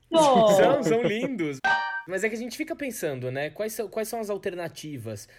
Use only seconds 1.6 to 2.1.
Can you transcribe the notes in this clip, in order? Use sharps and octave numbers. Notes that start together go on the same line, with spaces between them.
D5 G5 A#5